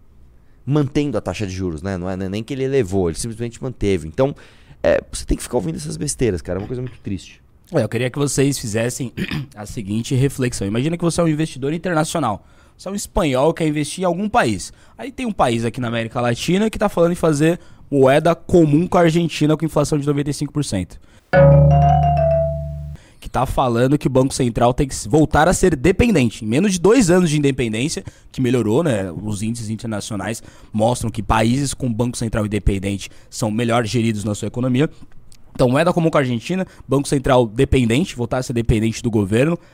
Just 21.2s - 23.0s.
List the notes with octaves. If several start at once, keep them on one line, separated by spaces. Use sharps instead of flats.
D2 D3 F3 C#5
D5
F5
F5
F#5
F5
E5
E5